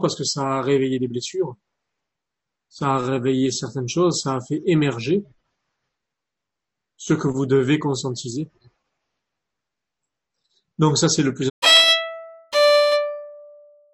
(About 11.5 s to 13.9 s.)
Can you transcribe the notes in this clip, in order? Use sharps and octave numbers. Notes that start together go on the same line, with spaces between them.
E5
D5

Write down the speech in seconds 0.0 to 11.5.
parce que ça a réveillé des blessures, ça a réveillé certaines choses, ça a fait émerger ce que vous devez conscientiser. Donc ça, c'est le plus